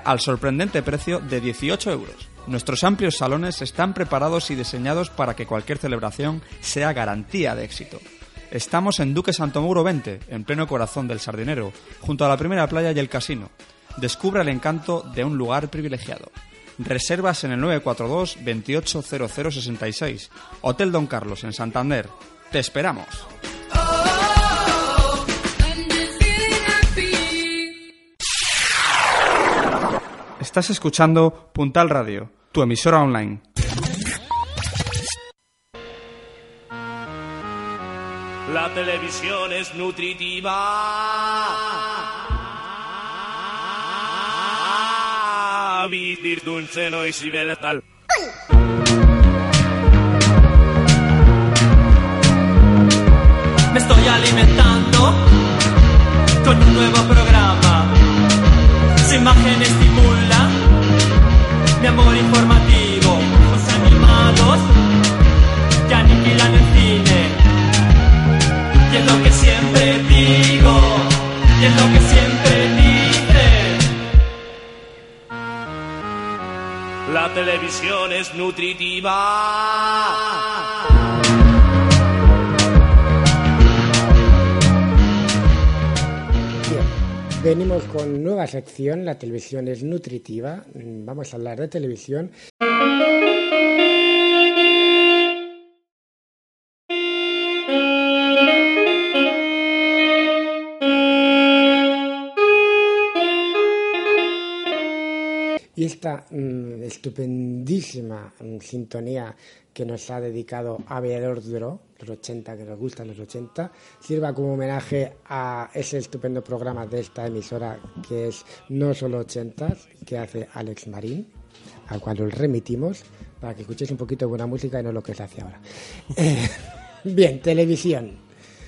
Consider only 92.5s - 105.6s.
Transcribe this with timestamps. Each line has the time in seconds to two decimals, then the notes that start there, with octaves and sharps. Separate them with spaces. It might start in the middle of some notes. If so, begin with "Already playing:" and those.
92.61 A#3
92.80 C#4
93.00 D#4
93.21 G#4
93.26 F4
93.52 D#4
93.78 F4
94.56 F4
96.91 F4
97.68 C#4
98.36 C#4
98.47 D#4
98.77 G#4
98.86 F4
99.14 C#4
99.26 D#4
100.81 C#4
102.37 G#4
103.15 F4
103.54 G#4
103.94 F4
104.05 G#4
104.18 F4
104.66 F4
104.72 D#4